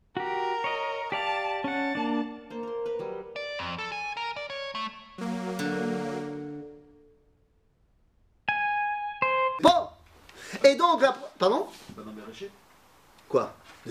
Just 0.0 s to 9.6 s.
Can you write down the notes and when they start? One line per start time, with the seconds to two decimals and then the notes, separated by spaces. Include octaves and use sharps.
0.17 F#4 G4 A#4
0.64 C#5 D#5
1.12 G4 D5 F5 A5
1.64 C#4 F#5 A5
1.95 A#3 D4
2.50 A#3 C5
2.63 A#4 C6
2.86 A#4 B4
2.99 F#3 G3
3.36 D5
3.59 F2
3.78 A4
3.92 G#5
4.17 A#4
4.36 D5
4.50 C#5
4.75 A3
5.18 F#3 A#3
5.59 D3
8.49 G#5
9.22 C5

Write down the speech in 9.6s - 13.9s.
pas. Et donc, la... pardon. Quoi Le